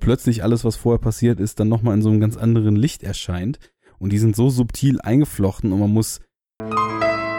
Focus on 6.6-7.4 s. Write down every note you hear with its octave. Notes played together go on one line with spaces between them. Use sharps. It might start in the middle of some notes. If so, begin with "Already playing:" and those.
Already playing: A2
D#6
C6
E4
E5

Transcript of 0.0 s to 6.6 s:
plötzlich alles, was vorher passiert ist, dann nochmal in so einem ganz anderen Licht erscheint. Und die sind so subtil eingeflochten und man muss